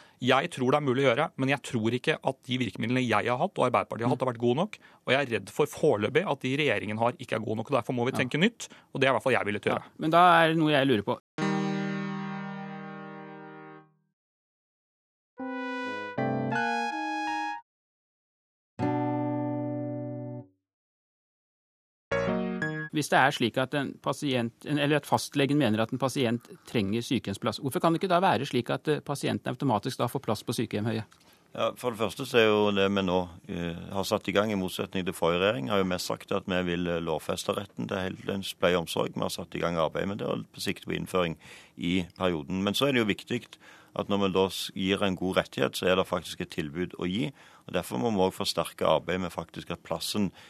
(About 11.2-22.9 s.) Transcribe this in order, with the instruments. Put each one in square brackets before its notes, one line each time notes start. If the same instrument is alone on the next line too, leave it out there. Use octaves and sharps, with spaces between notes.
[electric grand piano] D#3 G3
[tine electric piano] C4 [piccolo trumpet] B4
[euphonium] G#2
[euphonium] G2 [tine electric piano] C3 A3 C4 [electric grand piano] D5 G5 B6
[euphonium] A#3 [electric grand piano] F5 F#6 [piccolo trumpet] G#5 [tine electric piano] A5
[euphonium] D#4 [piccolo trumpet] G#5
[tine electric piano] A#5
[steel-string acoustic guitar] B2 D4
[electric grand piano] A#1 A#4 C#5
F#3 A#3 D#5
D#3 G#6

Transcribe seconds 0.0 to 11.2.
Jeg tror det er mulig å gjøre, men jeg tror ikke at de virkemidlene jeg har hatt og Arbeiderpartiet har hatt, har vært gode nok. Og jeg er redd for foreløpig at de regjeringen har, ikke er gode nok. og Derfor må vi tenke ja. nytt, og det er i hvert fall jeg å gjøre. Ja, men da er det noe jeg lurer på.